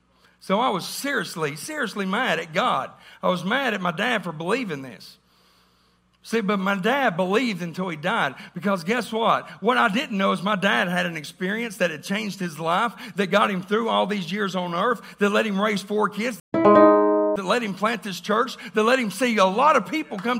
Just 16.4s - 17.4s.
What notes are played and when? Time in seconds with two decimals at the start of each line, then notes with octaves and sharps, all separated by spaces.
16.54 E4
16.65 G#3
16.75 D#4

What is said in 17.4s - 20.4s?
that let him plant this church, that let him see a lot of people come